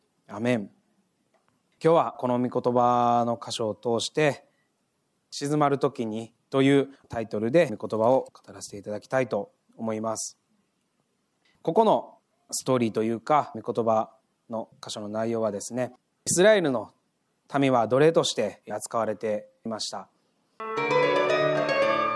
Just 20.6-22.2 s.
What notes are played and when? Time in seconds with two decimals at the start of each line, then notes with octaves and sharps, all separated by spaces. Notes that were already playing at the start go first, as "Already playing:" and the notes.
Already playing: A3
20.77 D3 A#4
20.91 B4
21.03 F#3 C#5
21.16 D5
21.29 D3 D#5
21.55 A3 C5
21.69 C#5
21.82 A2 D5